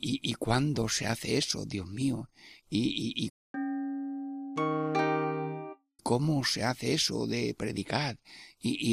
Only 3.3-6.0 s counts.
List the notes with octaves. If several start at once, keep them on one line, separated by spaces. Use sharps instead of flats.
C#4
D#3 C#6
D#4 G4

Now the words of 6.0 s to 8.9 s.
cómo se hace eso de predicar? ¿Y,